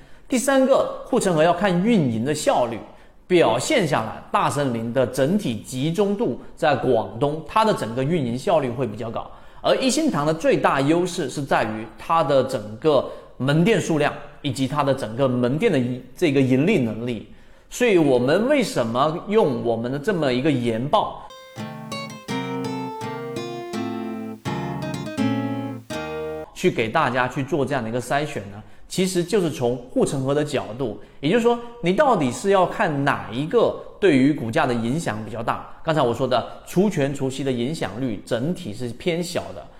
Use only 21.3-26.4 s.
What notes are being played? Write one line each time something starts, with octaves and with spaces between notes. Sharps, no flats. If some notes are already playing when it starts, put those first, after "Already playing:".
Already playing: C5
C3 D#3 A3
C#5
C5
C3 F#3 C4 A#4
A4
C3 D#3 A#3
F4
A2 A3 C4
D#2 C#3 F#3 A3 F4
D#4
F4
D#4
A#2 A3 C4 C#4
D#2 D#3 A#3 D#4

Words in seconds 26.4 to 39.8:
去给大家去做这样的一个筛选呢，其实就是从护城河的角度，也就是说，你到底是要看哪一个对于股价的影响比较大？刚才我说的除权除息的影响率整体是偏小的，